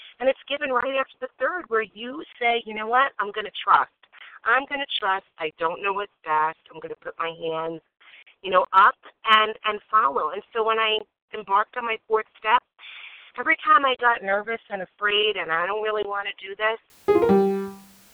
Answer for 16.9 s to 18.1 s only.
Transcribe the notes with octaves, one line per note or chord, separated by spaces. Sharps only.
G#4
F4
A#4
G3